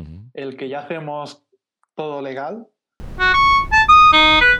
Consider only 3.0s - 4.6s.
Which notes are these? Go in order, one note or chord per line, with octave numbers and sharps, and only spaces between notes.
F#4
C#6
A5
D#6
D#4
B4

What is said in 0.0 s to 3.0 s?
el que ya hacemos todo legal,